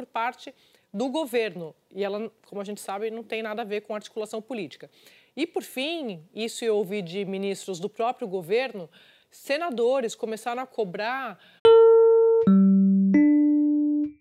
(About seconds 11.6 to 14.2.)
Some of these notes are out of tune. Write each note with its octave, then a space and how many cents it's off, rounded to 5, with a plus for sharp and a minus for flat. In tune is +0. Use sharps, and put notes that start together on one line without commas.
A#4 -45
G3 -20
D4 +15